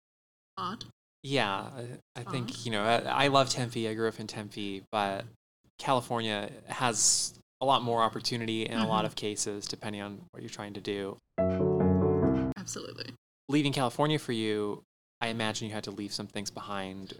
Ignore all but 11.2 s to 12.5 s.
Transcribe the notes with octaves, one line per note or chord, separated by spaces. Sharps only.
F#2 E5
D3 F#3
F#2
D3 F#3
C2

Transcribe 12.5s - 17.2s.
Absolutely. Leaving California for you, I imagine you had to leave some things behind.